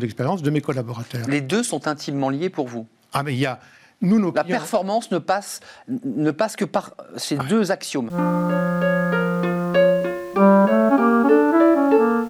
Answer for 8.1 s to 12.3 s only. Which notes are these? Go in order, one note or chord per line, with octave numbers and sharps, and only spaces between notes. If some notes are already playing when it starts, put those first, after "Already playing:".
Already playing: F3
D4
C#5
C#5
A#4
F4
C#5
F4
G3 G4
A3 C#5
C#4
A#3 G4
C#4
D4 A4
E4
D5
C#4
A4
A#3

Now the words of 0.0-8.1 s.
de l'expérience de mes collaborateurs. Les deux sont intimement liés pour vous ah, mais il y a. Nous, nos la clients... performance ne passe, ne passe que par ces deux axiomes.